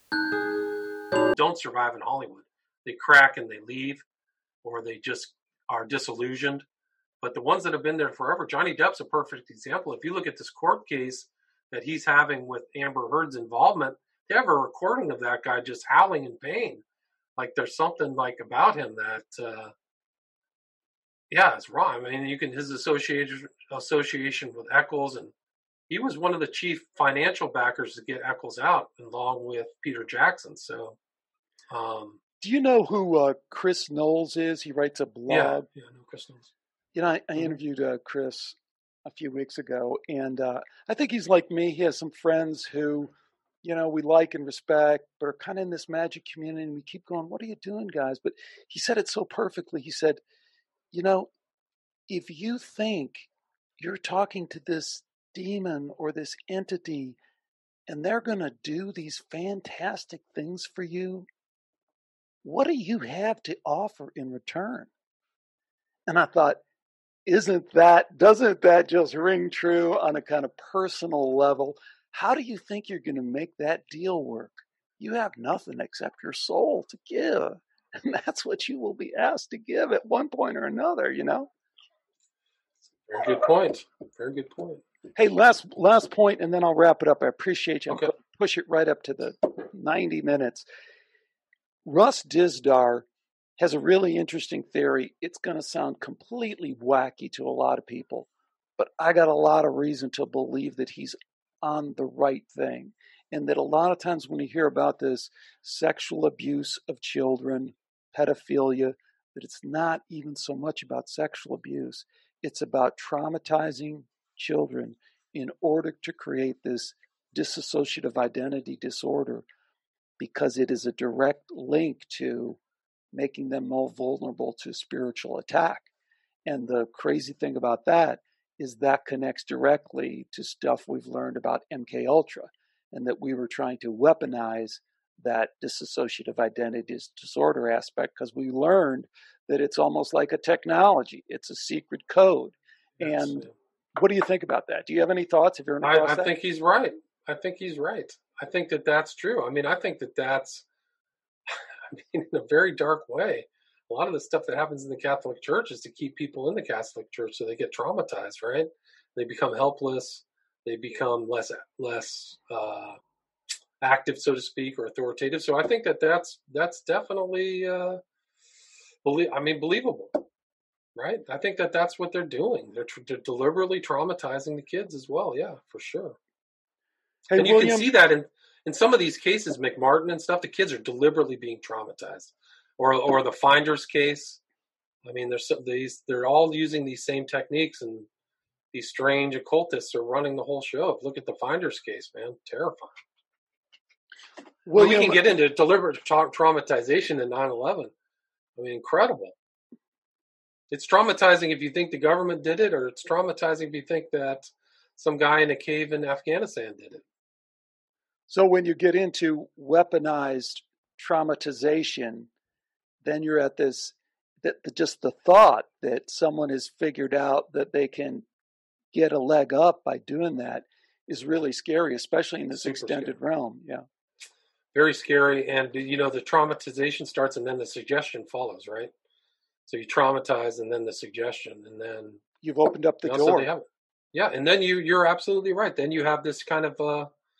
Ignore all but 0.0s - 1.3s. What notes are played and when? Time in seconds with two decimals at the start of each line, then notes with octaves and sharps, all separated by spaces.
0.12 D#4 F#6 G6
0.32 G#4
1.12 A#2 D4 D#4 F#4 G#4 C#5 G6 F7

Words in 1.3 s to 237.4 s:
don't survive in hollywood. They crack and they leave or they just are disillusioned. But the ones that have been there forever johnny depp's a perfect example. If you look at this court case that he's having with amber heard's involvement they have a recording of that guy just howling in pain. Like there's something like about him that uh yeah it's wrong i mean you can his association association with echols and he was one of the chief financial backers to get Echols out, along with Peter Jackson. So, um, do you know who uh, Chris Knowles is? He writes a blog. Yeah, yeah, I know Chris Knowles. You know, I, I mm-hmm. interviewed uh, Chris a few weeks ago, and uh, I think he's like me. He has some friends who, you know, we like and respect, but are kind of in this magic community, and we keep going, "What are you doing, guys?" But he said it so perfectly. He said, "You know, if you think you're talking to this demon or this entity, and they're going to do these fantastic things for you, what do you have to offer in return?" And I thought, isn't that, doesn't that just ring true on a kind of personal level? How do you think you're going to make that deal work? You have nothing except your soul to give. And that's what you will be asked to give at one point or another, you know? Very good point. Very good point. Hey, last last point, and then I'll wrap it up. I appreciate you. Okay. Push it right up to the 90 minutes. Russ Dizdar has a really interesting theory. It's going to sound completely wacky to a lot of people, but I got a lot of reason to believe that he's on the right thing. And that a lot of times when you hear about this sexual abuse of children, pedophilia, that it's not even so much about sexual abuse, it's about traumatizing children in order to create this dissociative identity disorder because it is a direct link to making them more vulnerable to spiritual attack. And the crazy thing about that is that connects directly to stuff we've learned about MK Ultra and that we were trying to weaponize that dissociative identity disorder aspect because we learned that it's almost like a technology. It's a secret code. Yes. And what do you think about that? Do you have any thoughts? If you're, I, I think he's right. I think he's right. I think that that's true. I mean, I think that that's I mean, in a very dark way. A lot of the stuff that happens in the Catholic Church is to keep people in the Catholic Church so they get traumatized, right? They become helpless. They become less less uh, active, so to speak, or authoritative. So I think that that's that's definitely, uh, belie- I mean, believable, right? I think that that's what they're doing. They're, tr- they're deliberately traumatizing the kids as well. Yeah, for sure. Hey, and you William, can see that in in some of these cases, McMartin and stuff, the kids are deliberately being traumatized, or or the Finders case. I mean, there's these they're all using these same techniques, and these strange occultists are running the whole show. Look at the Finders case, man, terrifying. Well, we can get into deliberate tra- traumatization in 9/11. I mean, incredible. It's traumatizing if you think the government did it, or it's traumatizing if you think that some guy in a cave in Afghanistan did it. So when you get into weaponized traumatization, then you're at this that just the thought that someone has figured out that they can get a leg up by doing that is really scary, especially in this Super extended scary. realm. Yeah. Very scary. And, you know, the traumatization starts and then the suggestion follows, right? So you traumatize and then the suggestion and then you've opened up the door. Yeah. And then you, you're absolutely right. Then you have this kind of, uh,